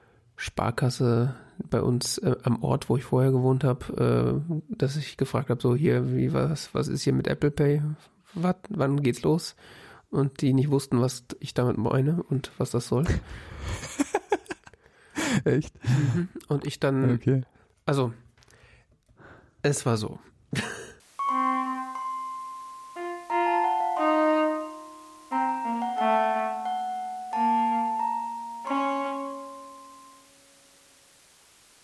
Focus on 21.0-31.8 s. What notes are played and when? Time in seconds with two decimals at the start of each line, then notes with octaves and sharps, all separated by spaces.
21.19 C#6
21.29 C4 C6
21.95 C6
22.96 F4
23.30 F4 A#5
23.46 A5
23.64 F#5
23.80 F5
23.97 D#4 C6
25.31 C4 A#5
25.49 A#5
25.65 A#3
25.82 F#5
25.98 A3 F#5
26.65 F#5
27.33 A#3 A5
27.99 A#5
28.67 C#4 C6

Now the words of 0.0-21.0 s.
Sparkasse bei uns äh, am Ort, wo ich vorher gewohnt habe, äh, dass ich gefragt habe, so hier, wie was, was ist hier mit Apple Pay? Wat, wann geht's los? Und die nicht wussten, was ich damit meine und was das soll. Echt? Mhm. Und ich dann, okay. also es war so.